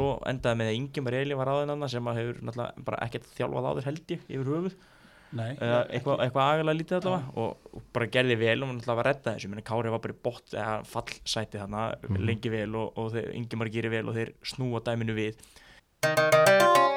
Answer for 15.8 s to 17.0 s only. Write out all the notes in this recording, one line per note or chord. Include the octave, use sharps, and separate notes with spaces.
D#3
D#3
D#3
G3
F4
C#4